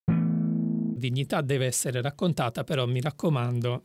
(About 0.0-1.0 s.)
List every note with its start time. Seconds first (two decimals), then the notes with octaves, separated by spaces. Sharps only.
0.08 E3 A3 B3